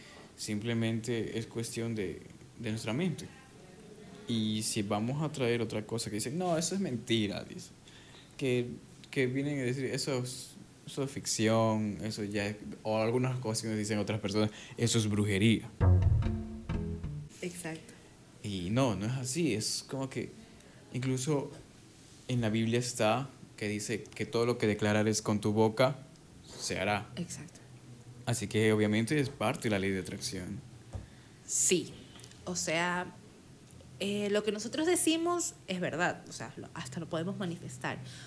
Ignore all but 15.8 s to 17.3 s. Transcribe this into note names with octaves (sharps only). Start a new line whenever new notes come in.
F2
D1
A3 F4
E2 G#3
D3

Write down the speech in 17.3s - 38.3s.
Exacto. Y no, no es así, es como que incluso en la Biblia está que dice que todo lo que declarares con tu boca se hará. Exacto. Así que obviamente es parte de la ley de atracción. Sí, o sea, eh, lo que nosotros decimos es verdad, o sea, hasta lo podemos manifestar,